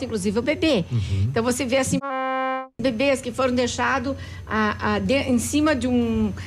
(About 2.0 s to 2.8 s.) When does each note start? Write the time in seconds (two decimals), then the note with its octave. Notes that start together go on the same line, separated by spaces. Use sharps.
2.03 C#4
2.10 C4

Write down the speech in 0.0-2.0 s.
inclusive o bebê. Então você vê assim,